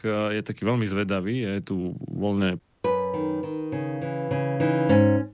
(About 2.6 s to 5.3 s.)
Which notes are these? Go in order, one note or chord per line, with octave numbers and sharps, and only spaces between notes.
F#2 B4
D#3
D#3
C#3
E3
C#3
E3 D#4
G#2 C#4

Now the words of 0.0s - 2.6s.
uh, je taký veľmi zvedavý, je tu voľne